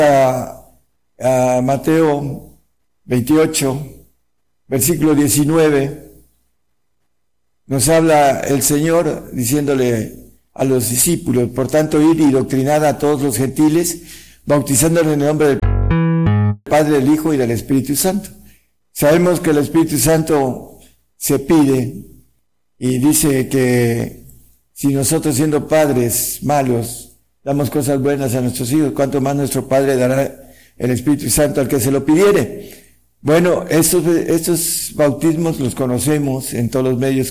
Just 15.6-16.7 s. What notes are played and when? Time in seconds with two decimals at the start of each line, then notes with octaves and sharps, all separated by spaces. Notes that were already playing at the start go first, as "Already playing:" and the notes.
15.63 F#1
15.91 E3
16.26 G#2